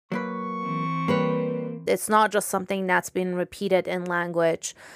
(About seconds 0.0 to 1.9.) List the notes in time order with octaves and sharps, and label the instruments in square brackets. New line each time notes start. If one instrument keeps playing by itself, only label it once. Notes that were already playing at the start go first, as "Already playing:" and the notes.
[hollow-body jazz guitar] F#3 A#3 B4 [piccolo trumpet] C#6
[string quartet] E3 C4
[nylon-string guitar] G3 B4 C#5 [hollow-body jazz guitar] A#3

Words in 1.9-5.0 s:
It's not just something that's been repeated in language